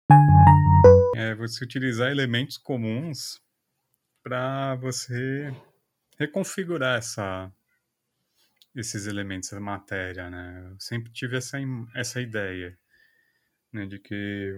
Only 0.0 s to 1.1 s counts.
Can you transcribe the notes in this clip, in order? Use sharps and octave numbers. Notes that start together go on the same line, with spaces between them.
D3 G#5
F#2
D3 A#5
F#2
F#2 B4